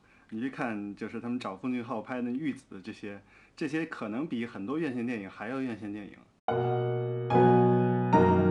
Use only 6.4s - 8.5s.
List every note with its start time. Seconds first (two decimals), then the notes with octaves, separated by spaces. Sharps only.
6.48 B2 A#3 F#5
7.30 B2 F#3 B3 G#5
8.13 F#2 D#3 A#3 A#5